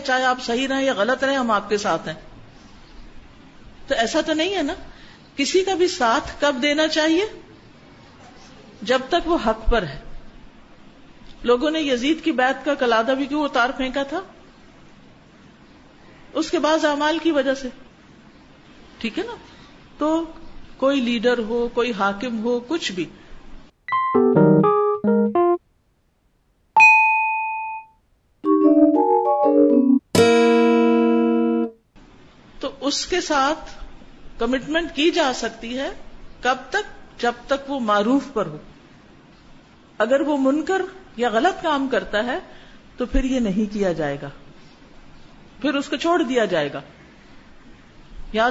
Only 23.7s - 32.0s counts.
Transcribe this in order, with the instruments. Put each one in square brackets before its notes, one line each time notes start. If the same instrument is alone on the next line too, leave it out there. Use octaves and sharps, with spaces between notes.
[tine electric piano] C6 B6
B3 G4 A4
D#3 F#3 G3 D#4 A#4
G#4 D6
G#3 A#4
F4
[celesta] A5 D#7
[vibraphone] D#4 G4 C#6
D4 D#4 D5 E5
F#4 A#4 G#5 A5
D5 G#5 C#6
D4 G#4 A#4 C#5
B3 C#4
[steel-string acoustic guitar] A#3 E4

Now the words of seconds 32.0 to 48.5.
تو اس کے ساتھ کمٹمنٹ کی جا سکتی ہے کب تک؟ جب تک وہ معروف پر ہو۔ اگر وہ منکر یا غلط کام کرتا ہے تو پھر یہ نہیں کیا جائے گا۔ پھر اس کو چھوڑ دیا جائے گا۔ یاد